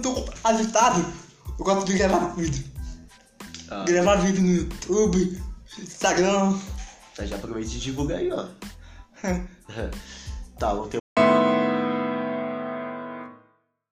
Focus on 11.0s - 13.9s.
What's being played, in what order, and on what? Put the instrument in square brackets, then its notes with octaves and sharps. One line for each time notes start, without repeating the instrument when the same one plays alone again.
[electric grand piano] A2 D#3 B3 E5 C6 C#7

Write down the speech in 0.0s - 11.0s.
tô agitado, eu gosto de gravar vídeo. Ah, Gravar vídeo no YouTube, Instagram. tá, já aproveita e divulga aí, ó. tá, vou ter